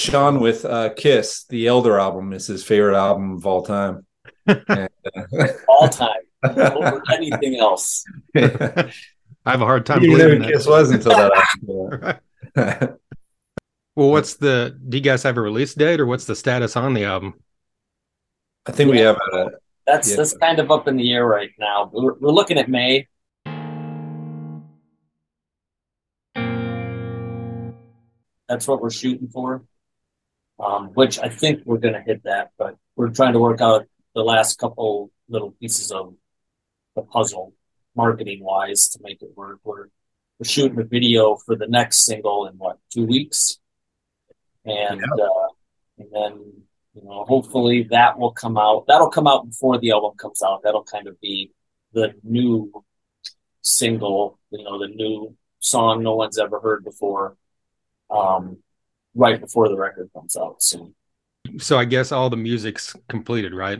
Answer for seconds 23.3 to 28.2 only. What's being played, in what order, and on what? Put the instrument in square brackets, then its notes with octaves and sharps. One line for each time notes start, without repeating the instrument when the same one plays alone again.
[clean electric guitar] D#3 A3 A#3 G#4 C5
F#2 A#2 A#3 C4